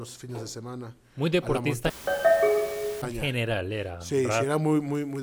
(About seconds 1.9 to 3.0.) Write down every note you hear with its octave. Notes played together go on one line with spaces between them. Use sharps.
C#5
E5
G#4